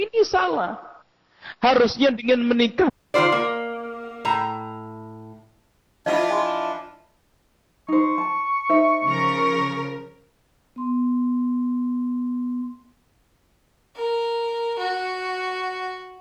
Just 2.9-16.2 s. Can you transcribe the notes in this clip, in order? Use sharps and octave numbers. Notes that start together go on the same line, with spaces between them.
D#3 A#3 F4 C5 D5
A#3
A2 A#5
F3 D4 E4 F4 D#5 E5
D#5 G#5 C6
D#4 C5 C#6
A5
D#4 C5 E5
C#3 F3 A#4
B3 C6
A#4
F#4